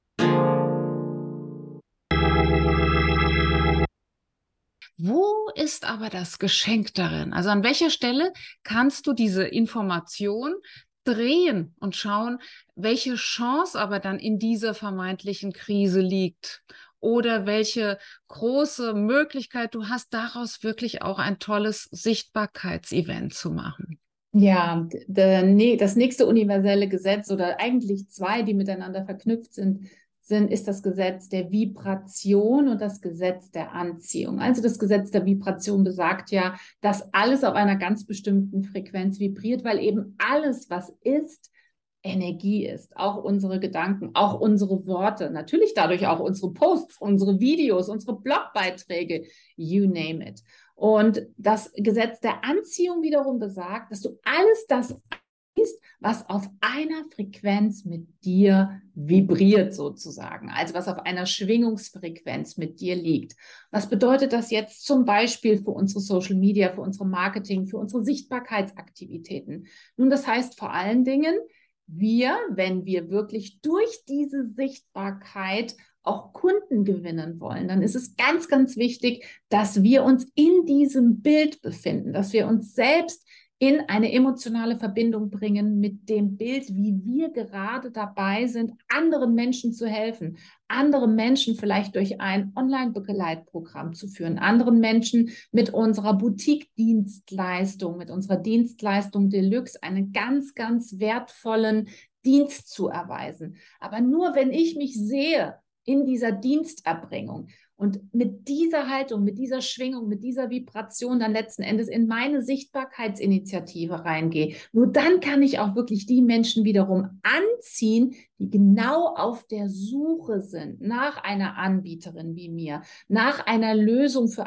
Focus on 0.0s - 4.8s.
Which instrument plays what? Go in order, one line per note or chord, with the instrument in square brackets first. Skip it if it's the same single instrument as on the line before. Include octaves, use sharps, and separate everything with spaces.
[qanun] D3 F3 G#3 A#3
[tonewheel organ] D2 E3 G4 G#4 E6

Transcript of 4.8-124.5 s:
wo ist aber das Geschenk darin? Also an welcher Stelle kannst du diese Information drehen und schauen, welche Chance aber dann in dieser vermeintlichen Krise liegt oder welche große Möglichkeit du hast, daraus wirklich auch ein tolles Sichtbarkeitsevent zu machen. Ja, das nächste universelle Gesetz oder eigentlich zwei, die miteinander verknüpft sind, sind, ist das Gesetz der Vibration und das Gesetz der Anziehung. Also das Gesetz der Vibration besagt ja, dass alles auf einer ganz bestimmten Frequenz vibriert, weil eben alles, was ist, Energie ist, auch unsere Gedanken, auch unsere Worte, natürlich dadurch auch unsere Posts, unsere Videos, unsere Blogbeiträge, you name it. Und das Gesetz der Anziehung wiederum besagt, dass du alles das ist, was auf einer Frequenz mit dir vibriert sozusagen, also was auf einer Schwingungsfrequenz mit dir liegt. Was bedeutet das jetzt zum Beispiel für unsere Social Media, für unsere Marketing, für unsere Sichtbarkeitsaktivitäten? Nun, das heißt vor allen Dingen, wir, wenn wir wirklich durch diese Sichtbarkeit auch Kunden gewinnen wollen, dann ist es ganz, ganz wichtig, dass wir uns in diesem Bild befinden, dass wir uns selbst in eine emotionale Verbindung bringen mit dem Bild, wie wir gerade dabei sind, anderen Menschen zu helfen, andere Menschen vielleicht durch ein Online-Begleitprogramm zu führen, anderen Menschen mit unserer Boutique-Dienstleistung, mit unserer Dienstleistung Deluxe einen ganz, ganz wertvollen Dienst zu erweisen. Aber nur wenn ich mich sehe in dieser Diensterbringung und mit dieser Haltung, mit dieser Schwingung, mit dieser Vibration dann letzten Endes in meine Sichtbarkeitsinitiative reingehe, nur dann kann ich auch wirklich die Menschen wiederum anziehen, die genau auf der Suche sind nach einer Anbieterin wie mir, nach einer Lösung für